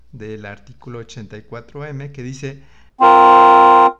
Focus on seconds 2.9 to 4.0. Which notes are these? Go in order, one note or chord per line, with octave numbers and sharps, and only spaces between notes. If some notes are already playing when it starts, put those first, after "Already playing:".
C4 F4 A#4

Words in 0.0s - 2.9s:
del artículo 84M que dice